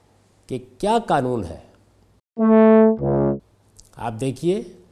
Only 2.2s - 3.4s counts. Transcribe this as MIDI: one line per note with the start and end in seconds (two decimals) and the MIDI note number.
2.40 2.90 57
2.99 3.30 37